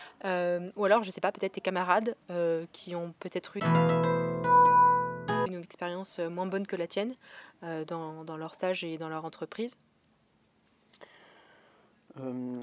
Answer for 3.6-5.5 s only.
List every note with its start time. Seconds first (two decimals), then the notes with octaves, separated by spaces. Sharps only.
3.61 E2 B2 A3 E5
3.75 F5
3.89 E5
4.03 C5
4.44 B4
4.65 B4
5.28 B2 A3 G#4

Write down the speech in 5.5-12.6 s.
une expérience moins bonne que la tienne dans, leur stage et dans leur entreprise.